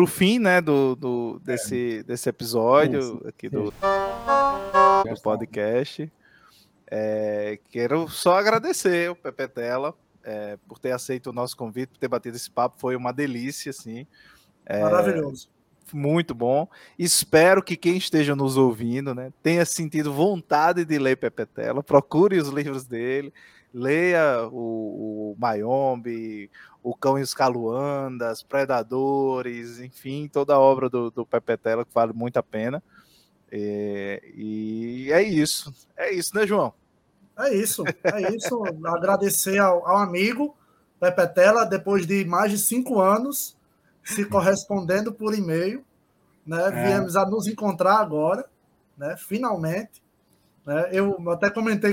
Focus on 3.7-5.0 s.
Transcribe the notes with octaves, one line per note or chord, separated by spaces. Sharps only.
G3 D5
A#3
C#4 C#5
G3
G3 C#5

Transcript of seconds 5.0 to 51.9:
do podcast. É, quero só agradecer o Pepe Tela é, por ter aceito o nosso convite, por ter batido esse papo. Foi uma delícia, assim. É, Maravilhoso. Muito bom. Espero que quem esteja nos ouvindo né, tenha sentido vontade de ler Pepe Tela. Procure os livros dele leia o, o Mayombe, o Cão e os Caluandas, Predadores, enfim, toda a obra do, do Pepe Tela que vale muito a pena. É, e é isso. É isso, né, João? É isso, é isso. Agradecer ao, ao amigo Pepe Tela, depois de mais de cinco anos se correspondendo por e-mail. Né? É. Viemos a nos encontrar agora, né? finalmente. Né? Eu até comentei